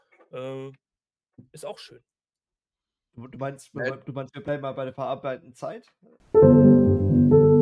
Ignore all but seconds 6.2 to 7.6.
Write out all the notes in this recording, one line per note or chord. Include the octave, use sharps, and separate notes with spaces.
A4
G1 C5
G3
G2
G1
G1 A4